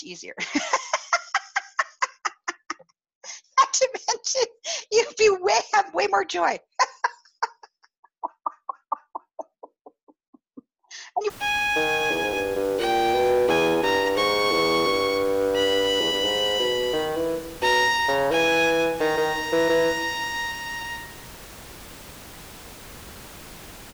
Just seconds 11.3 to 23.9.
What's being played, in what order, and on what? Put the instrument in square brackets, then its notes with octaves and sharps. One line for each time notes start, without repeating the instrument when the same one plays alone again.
[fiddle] G#5
[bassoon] D#3
E2
G#2
G2
G2
[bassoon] A#2 [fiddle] G5
[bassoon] B2
[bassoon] E2 [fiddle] G#5
[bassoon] G2 [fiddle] A#5
[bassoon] G#2 [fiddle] C#6
[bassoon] E2
G2
[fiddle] B5
[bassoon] E2
G2
G#2
B2
D#3
E3
[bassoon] B2 [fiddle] A#5
[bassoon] C#3
[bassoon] E3 [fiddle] G#5
[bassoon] D#3 [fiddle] A#5
[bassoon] D#3
E3
E3